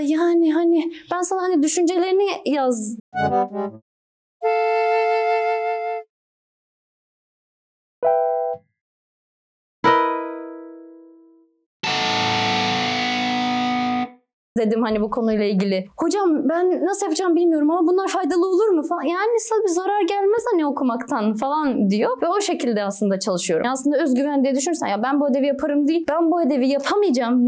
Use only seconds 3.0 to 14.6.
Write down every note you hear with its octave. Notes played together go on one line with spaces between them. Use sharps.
F#2 D3 G#3 F#5
G3 B3
G3 G#3
A2
A4 F5
B4 E5 G5
E4 A#4 B4 D#5
B3 A4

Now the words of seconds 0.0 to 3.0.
yani hani ben sana hani düşüncelerini yaz